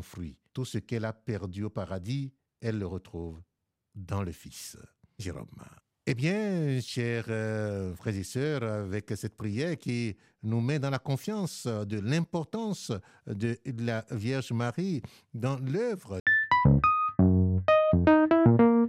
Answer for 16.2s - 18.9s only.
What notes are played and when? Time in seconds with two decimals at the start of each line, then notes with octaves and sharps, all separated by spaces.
16.27 A6
16.51 B5
16.65 C#2
16.84 D#6
17.19 F#2
17.68 D#5
17.93 F2
18.07 D#4
18.31 E4
18.46 A#2
18.59 A#3